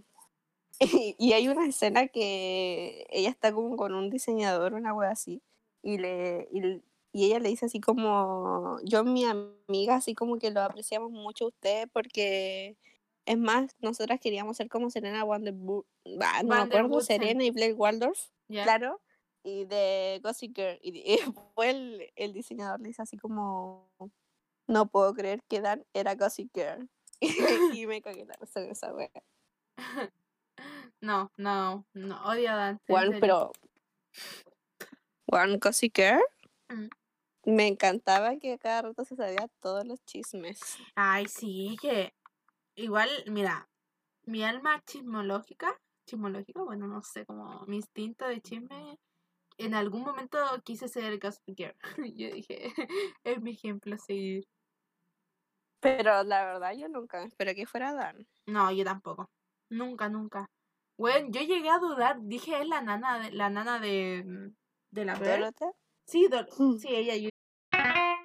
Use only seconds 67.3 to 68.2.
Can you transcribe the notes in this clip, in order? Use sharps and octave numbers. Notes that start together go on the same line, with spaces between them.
F#4
C#4
B3
E4
F4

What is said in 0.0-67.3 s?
y hay una escena que ella está como con un diseñador, una wea así, y le, y, y ella le dice así como, yo mi amiga, así como que lo apreciamos mucho usted porque es más, nosotras queríamos ser como Serena Wonder, no me acuerdo, Serena y Blake Waldorf, claro, y de Gossip Girl. Y, fue el, el, diseñador le dice así como, no puedo creer que Dan era Gossip Girl. y me cagué la risa de esa wea. No, no, no, odio a Dan. Juan, pero... Juan Gossip Girl. Mm. Me encantaba que cada rato se sabía todos los chismes. Ay, sí, que igual, mira, mi alma chismológica, chismológica, bueno, no sé, como mi instinto de chisme, en algún momento quise ser Gossip Girl. yo dije, es mi ejemplo a seguir. Pero la verdad yo nunca esperé que fuera Dan. No, yo tampoco. Nunca, nunca. Bueno, yo llegué a dudar, dije es la nana de, la nana de, de la ¿Dorotea? Sí, sí, ella, yo